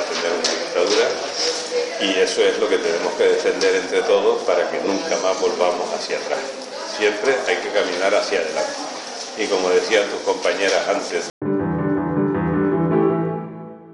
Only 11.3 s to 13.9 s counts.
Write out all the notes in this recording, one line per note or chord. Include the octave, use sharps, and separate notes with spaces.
D3 G3
E2
D3 G3
E2
D3 G3
E2
D3 G3
E3
A3 E4 G4
E3